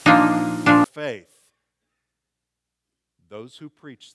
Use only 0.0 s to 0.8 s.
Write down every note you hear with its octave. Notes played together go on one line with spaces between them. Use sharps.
A#2 F3 A#3 D4 D#4
A#2 F3 D4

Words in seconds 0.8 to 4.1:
faith. Those who preach